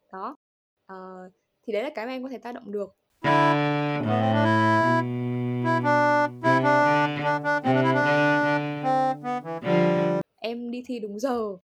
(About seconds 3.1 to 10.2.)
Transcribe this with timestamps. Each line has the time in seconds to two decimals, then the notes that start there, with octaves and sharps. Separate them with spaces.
3.23 D3 E4
4.04 A2 B3
4.20 C4
4.32 D4
4.44 E4
4.84 B2
5.64 E4
5.83 D4
6.44 C3 E4
6.63 D4
6.84 D3
7.23 D4
7.44 D4
7.64 C3 C4
7.74 D4
7.83 E4
7.94 D4
8.04 D3
8.44 D3
8.83 C4
9.24 B3
9.44 E3
9.63 D3 F3 G3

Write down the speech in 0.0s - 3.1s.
Đó. Uh, thì đấy là cái mà em có thể tác động được.